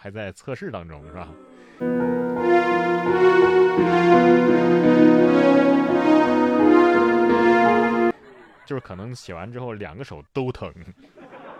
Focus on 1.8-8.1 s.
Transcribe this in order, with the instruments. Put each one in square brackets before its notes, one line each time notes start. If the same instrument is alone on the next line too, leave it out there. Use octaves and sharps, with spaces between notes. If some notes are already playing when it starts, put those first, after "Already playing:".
Already playing: [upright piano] F3 B3 D#4
A#4
[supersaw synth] F4 [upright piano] A#4
[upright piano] F3
[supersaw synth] F#4 [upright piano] A#4
[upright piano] A#4
[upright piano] F3 [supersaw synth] F4
[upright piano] B3
[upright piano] F3 [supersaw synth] D#4
[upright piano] B3 [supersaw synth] D#4
[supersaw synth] C#4 [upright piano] F4
[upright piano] B3
[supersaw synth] D#4 [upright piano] F4
[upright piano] B3
[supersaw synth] F4 [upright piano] G#4
[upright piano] A#3
[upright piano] A#3 [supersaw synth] F4
[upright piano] G#4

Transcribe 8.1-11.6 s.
就是可能写完之后两个手都疼。